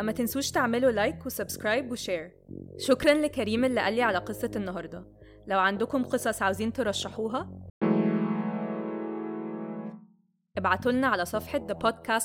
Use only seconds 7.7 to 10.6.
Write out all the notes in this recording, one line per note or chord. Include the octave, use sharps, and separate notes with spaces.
E3 F#3 G#3 A3